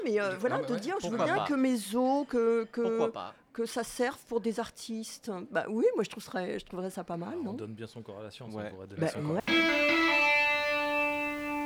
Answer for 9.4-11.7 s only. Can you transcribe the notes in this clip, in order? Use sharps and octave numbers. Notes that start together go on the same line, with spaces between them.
E4
D4
E4
D4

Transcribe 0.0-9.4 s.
mais euh, voilà, Ah bah de ouais, dire, je veux bien pas. que mes os, que, Pourquoi que, pas que ça serve pour des artistes. Bah oui, moi je trouverais, je trouverais ça pas mal, on non donne bien son corps à la science, Ouais. on pourrait donner Bah, son corps ouais.